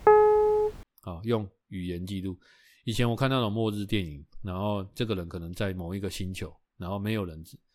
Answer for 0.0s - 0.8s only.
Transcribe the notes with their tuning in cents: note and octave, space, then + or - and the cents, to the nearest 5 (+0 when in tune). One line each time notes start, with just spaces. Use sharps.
G#4 +35